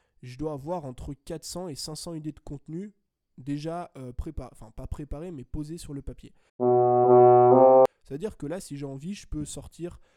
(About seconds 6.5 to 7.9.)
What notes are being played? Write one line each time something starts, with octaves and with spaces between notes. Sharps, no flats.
B2
B2
C3